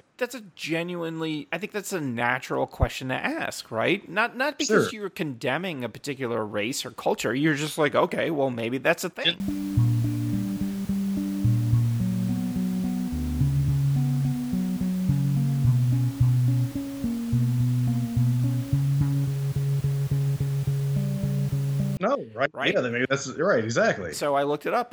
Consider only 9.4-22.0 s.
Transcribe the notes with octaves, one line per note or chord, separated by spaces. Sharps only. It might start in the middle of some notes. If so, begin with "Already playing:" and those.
Already playing: G3
D4
A#2
D4
G3
G3
G3
D4
A#2
A#2
F#3
B3
F#3
B3
D2
C#3
C#3
B3
B3
F#3
F#3
C#3
A#3
B2
C#4
B2
C#4
C#4
A#3
B2
B2
A#3
B2
C#4
C#3
C#3
C#3
C#3
C#3
C#3
C#3
C#3
G3
C#3
C#3
G3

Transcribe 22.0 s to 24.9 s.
no right? Right. Yeah, then maybe that's right. Exactly. So I looked it up.